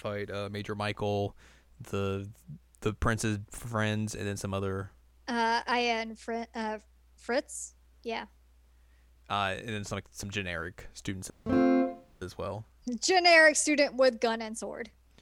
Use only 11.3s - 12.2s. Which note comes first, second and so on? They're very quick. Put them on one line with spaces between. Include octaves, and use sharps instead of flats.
A3 C4 F4